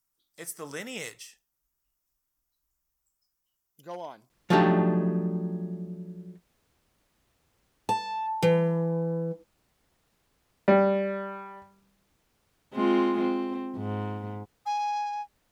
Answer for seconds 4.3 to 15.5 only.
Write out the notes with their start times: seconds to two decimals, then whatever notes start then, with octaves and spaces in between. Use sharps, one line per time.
4.50 F3 F#3 A3 D4 D#4 G4
7.89 A5
8.43 E3
10.68 G3
12.74 G#3 C4 F4
13.19 C4
13.76 G#2
14.66 G#5